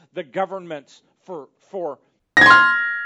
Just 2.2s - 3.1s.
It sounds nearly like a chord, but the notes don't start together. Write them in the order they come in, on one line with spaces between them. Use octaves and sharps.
A#6 G#6 C6 F6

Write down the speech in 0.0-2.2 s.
the governments for, for